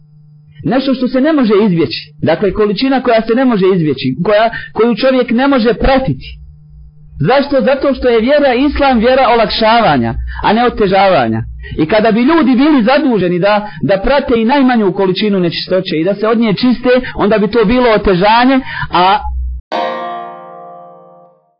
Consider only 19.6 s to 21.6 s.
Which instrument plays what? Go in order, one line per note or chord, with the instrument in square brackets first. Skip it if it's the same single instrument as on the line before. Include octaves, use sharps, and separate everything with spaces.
[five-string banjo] D#3 F3 A#3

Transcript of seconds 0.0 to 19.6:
nešto što se ne može izbjeći. dakle količina koja se ne može izbjeći, koja, koju čovjek ne može pratiti. Zašto? Zato što je vjera islam vjera olakšavanja, a ne otežavanja. I kada bi ljudi bili zaduženi da, da prate i najmanju količinu nečistoće i da se od nje čiste, onda bi to bilo otežanje, a